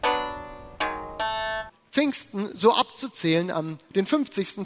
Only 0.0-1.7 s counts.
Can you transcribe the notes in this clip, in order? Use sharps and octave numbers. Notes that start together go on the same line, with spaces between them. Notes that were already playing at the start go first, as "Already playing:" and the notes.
F#3 B3 D4
D#3 F#3 G#3
A3